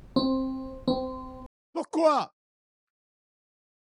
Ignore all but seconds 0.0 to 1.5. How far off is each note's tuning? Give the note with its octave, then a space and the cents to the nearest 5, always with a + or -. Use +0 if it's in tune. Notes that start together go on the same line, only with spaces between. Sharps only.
C4 +10
C4 -20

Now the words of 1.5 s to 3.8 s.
Pourquoi?